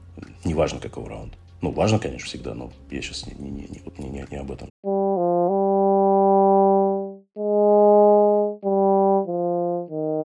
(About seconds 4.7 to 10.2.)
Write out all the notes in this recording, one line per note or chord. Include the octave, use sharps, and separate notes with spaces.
G3
F3
G3
G#3
G3
F3
D#3